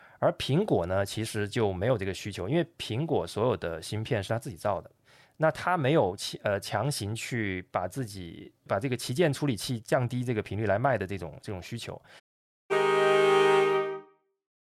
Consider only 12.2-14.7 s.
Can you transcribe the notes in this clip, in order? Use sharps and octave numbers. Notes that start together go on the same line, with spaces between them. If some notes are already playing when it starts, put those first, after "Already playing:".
D#3 G#3 D#4 G4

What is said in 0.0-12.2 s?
而苹果呢，其实就没有这个需求，因为苹果所有的芯片是他自己造的，那它没有呃强行去把自己把这个旗舰处理器降低这个频率来卖的这种这种需求，